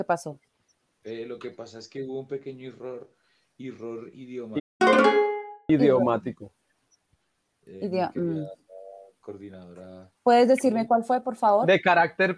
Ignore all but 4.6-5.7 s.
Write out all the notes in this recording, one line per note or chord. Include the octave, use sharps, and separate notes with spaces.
F#4
C5
D4
C#4
G#4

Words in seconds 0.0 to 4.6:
pasó? Eh, lo que pasa es que hubo un pequeño error, error idiomático.